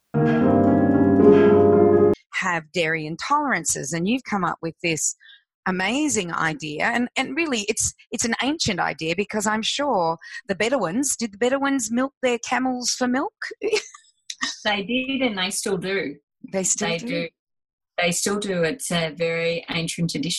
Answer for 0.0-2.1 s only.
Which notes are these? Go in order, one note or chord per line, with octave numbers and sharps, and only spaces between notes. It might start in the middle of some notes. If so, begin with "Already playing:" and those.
D#3 A#3
G2 C4
D#3 C#4
G2 C#4
F3 G#3
G2
F3 F4
G#4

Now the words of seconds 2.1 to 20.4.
have dairy intolerances. And you've come up with this amazing idea and, and really it's it's an ancient idea because I'm sure the Bedouins did the Bedouins milk their camels for milk? they did and they still do. They still they do. do. They still do. It's a very ancient